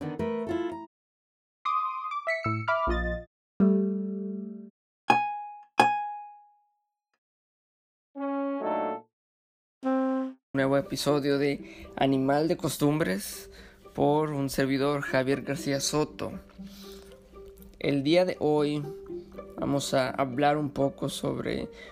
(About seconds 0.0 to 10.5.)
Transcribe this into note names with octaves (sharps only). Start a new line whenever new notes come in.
D3 D#3 B3 D4 D#4
A3 A#4 B4
E4 F4 A4
A#5
C6 D6 D#6
D6
E5 B6 C#7
A2 E6 C#7
E5 B5 D6 F6
A#1 F3 F4 D#5 A6
G3 A3
G#5
G#5
C#4
A#2 F#3 A3 D4 D#4 A4
C4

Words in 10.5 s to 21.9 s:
nuevo episodio de Animal de Costumbres por un servidor Javier García Soto. El día de hoy vamos a hablar un poco sobre